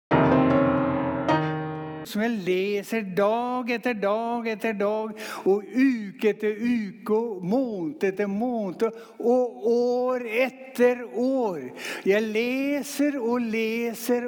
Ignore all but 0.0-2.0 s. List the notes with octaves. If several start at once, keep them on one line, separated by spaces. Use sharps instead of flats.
F#1 F2 C3 D#3 D#4
C4
C#4
D#3 D#4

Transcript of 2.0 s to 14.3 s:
som jeg leser dag etter dag etter dag, og uke etter uke, og måned etter måned, og år etter år Jeg leser og leser